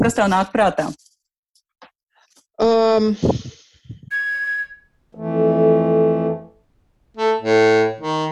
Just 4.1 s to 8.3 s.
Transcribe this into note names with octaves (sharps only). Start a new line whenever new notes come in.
G#6
F2 E3 A3
A3
A2
D#3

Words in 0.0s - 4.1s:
Kas tev nāk prātā? Um,